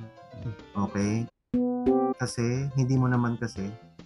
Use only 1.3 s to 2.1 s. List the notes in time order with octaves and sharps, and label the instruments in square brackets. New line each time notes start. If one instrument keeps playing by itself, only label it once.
[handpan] B3
C4 G4